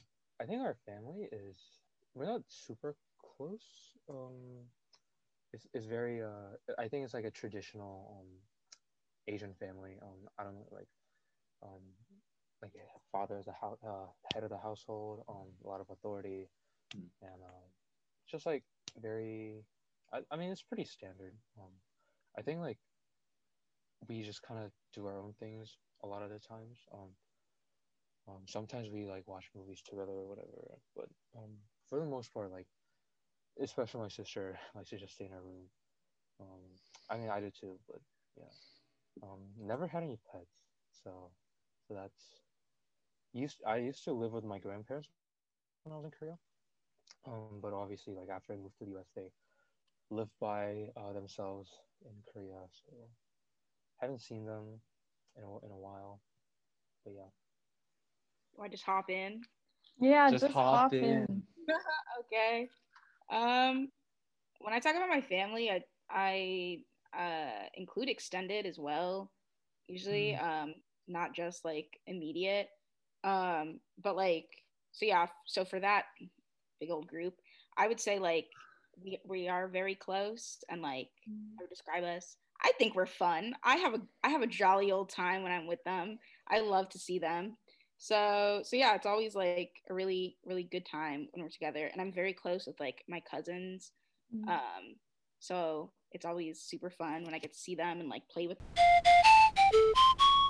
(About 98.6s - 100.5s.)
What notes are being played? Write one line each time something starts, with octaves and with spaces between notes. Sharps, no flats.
F5
F5
A5
G5
A4
C6
C#6